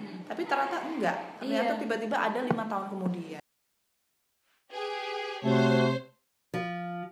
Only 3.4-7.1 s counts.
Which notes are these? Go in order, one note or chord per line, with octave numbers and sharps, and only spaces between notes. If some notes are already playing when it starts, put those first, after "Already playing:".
G4 G#4 B4
C3 A3 F#4 C5 C#5
F3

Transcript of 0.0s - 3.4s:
Hmm. Tapi ternyata enggak. Ternyata Iya. tiba-tiba ada lima tahun kemudian.